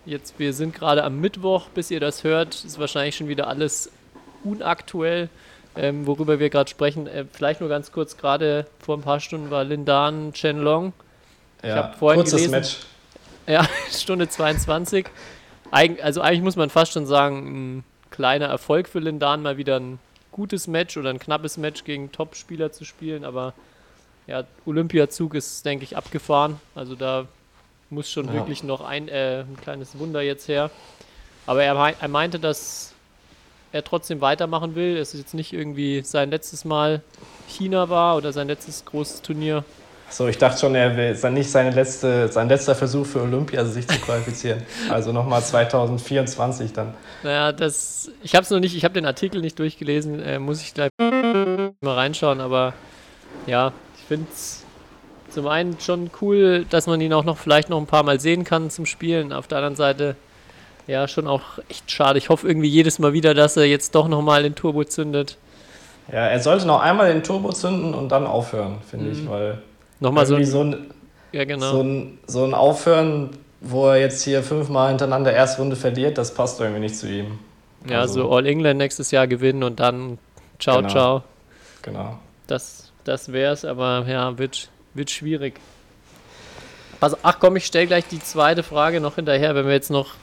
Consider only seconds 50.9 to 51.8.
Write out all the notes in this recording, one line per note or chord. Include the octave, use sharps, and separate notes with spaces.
A#3
C4
A#3
G3
F#3
G3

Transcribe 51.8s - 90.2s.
mal reinschauen, aber ja, ich finde es zum einen schon cool, dass man ihn auch noch vielleicht noch ein paar Mal sehen kann zum Spielen. Auf der anderen Seite, ja, schon auch echt schade. Ich hoffe irgendwie jedes Mal wieder, dass er jetzt doch nochmal den Turbo zündet. Ja, er sollte noch einmal den Turbo zünden und dann aufhören, finde Mhm. ich, weil Nochmal so, ein, so ein, Ja, genau. so, ein, so ein Aufhören, wo er jetzt hier fünfmal hintereinander erste Runde verliert, das passt irgendwie nicht zu ihm. ja, also- so All England nächstes Jahr gewinnen und dann ciao, Genau. ciao. Genau. Das, das wär's, aber ja, wird, wird schwierig. Also, ach komm, ich stelle gleich die zweite Frage noch hinterher, wenn wir jetzt noch